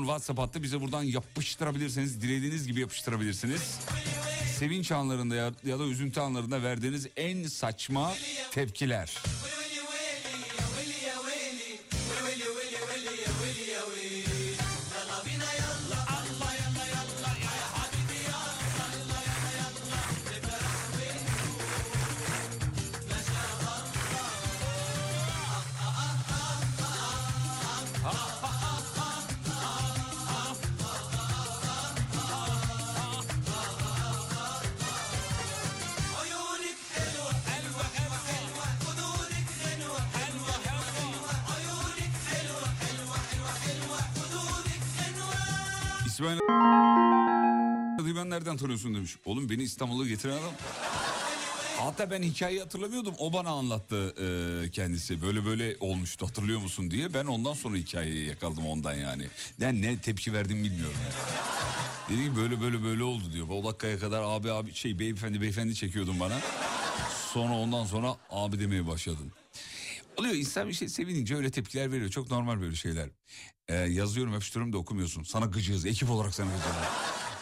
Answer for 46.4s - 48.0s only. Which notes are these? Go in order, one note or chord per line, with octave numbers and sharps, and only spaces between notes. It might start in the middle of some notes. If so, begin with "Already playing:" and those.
Already playing: G#4
A#3 C6
A#3 A#5
G#5
A#3 C6
F4 A#5
F4 G5
A#3 G#5
A#3 G#5
A#3
A#3